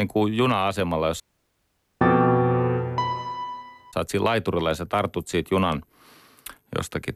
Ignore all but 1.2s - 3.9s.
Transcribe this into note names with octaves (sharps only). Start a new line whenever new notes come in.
F2 B2 G5 D6 A6
B5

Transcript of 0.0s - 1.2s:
niin kuin juna-asemalla, jos